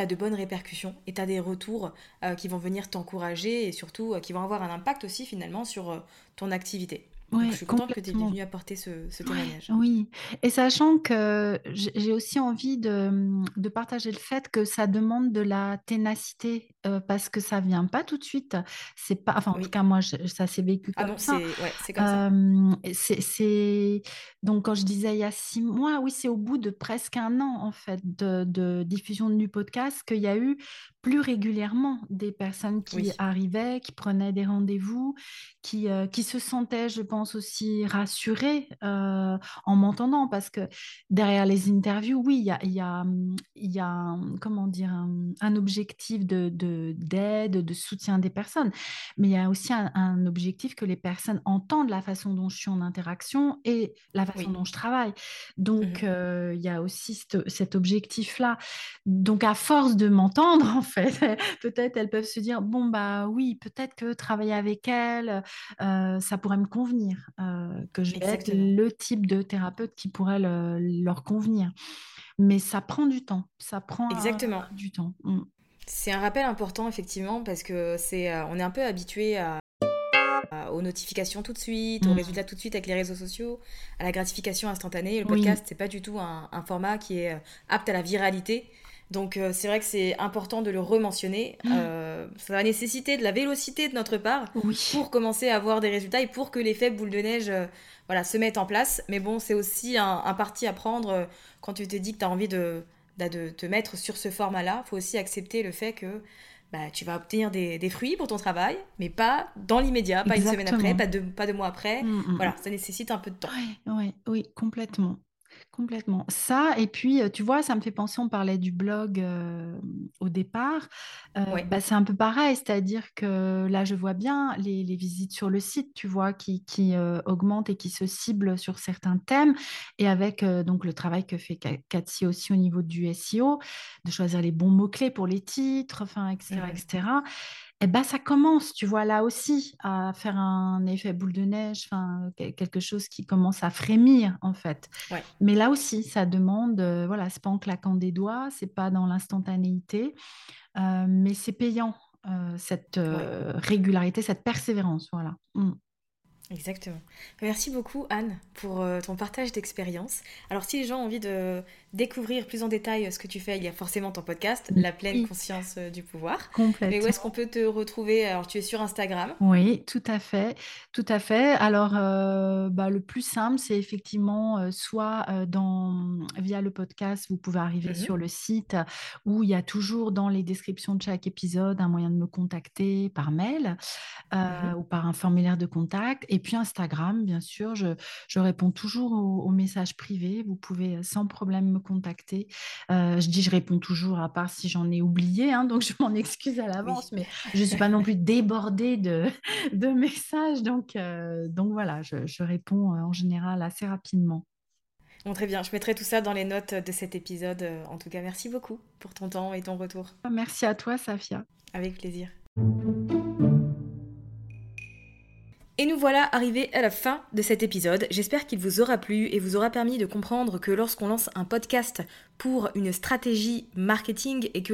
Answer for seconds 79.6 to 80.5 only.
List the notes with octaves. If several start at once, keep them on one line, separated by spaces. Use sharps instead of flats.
D5
C#4 G#4 C5 C#5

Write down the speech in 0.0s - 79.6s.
as de bonnes répercussions et tu as des retours euh, qui vont venir t'encourager et surtout qui vont avoir un impact aussi finalement sur ton activité. Je suis contente que tu aies venu apporter ce, témoignage. oui, et sachant que j'ai aussi envie de, de, partager le fait que ça demande de la ténacité euh, parce que ça vient pas tout de suite. C'est pas, enfin en tout cas moi ça s'est vécu ah comme ça. C'est comme ça. Euh, c'est donc quand je disais il y a six mois, oui c'est au bout de presque un an en fait de, de diffusion du podcast qu'il y a eu plus régulièrement des personnes qui arrivaient, qui prenaient des rendez-vous, qui, euh, qui se sentaient, je pense, aussi rassurées euh, en m'entendant, parce que derrière les interviews, oui, il y a, y a, y a comment dire, un, objectif de, d'aide, de, soutien des personnes, mais il y a aussi un, objectif que les personnes entendent la façon dont je suis en interaction et la façon dont je travaille. Donc, mmh euh, il y a aussi cet objectif-là. Donc, à force de m'entendre, en peut-être elles peuvent se dire bon bah oui, peut-être que travailler avec elles, euh, ça pourrait me convenir, euh, que je vais être le type de thérapeute qui pourrait leur convenir. Mais ça prend du temps, ça prend Exactement. du temps. Mm. C'est un rappel important effectivement parce que c'est euh, on est un peu habitué